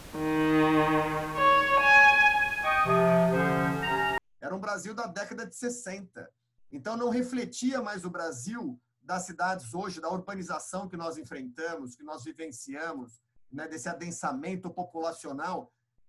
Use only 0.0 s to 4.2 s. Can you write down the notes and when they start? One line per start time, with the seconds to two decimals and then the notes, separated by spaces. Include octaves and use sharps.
0.18 D#3
1.37 C#5
1.80 G#5
2.63 D#5 G5 C#6 D#6
2.86 C3 F3
3.32 D3 F3 C#4 C5
3.83 C3 C#4 A#5